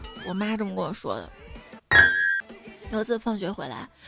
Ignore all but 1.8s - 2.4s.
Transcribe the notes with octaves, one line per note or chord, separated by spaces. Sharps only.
G6 G#6 A#6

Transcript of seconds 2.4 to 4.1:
有次放学回来，